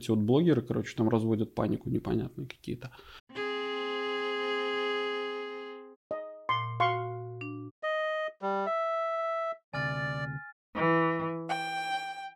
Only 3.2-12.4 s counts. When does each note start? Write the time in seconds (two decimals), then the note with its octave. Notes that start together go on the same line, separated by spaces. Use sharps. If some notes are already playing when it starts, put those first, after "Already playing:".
3.32 C4 G#4
6.11 D#5
6.49 A#2 C6
6.80 F#4 F5 C6 C#6
7.41 D4
7.83 D#5
8.42 G3
8.66 E5
9.74 D2 C3 D5 G#5 F6 A6
10.76 E3
11.49 G5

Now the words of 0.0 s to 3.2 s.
эти вот блогеры, короче, там разводят панику непонятные какие-то.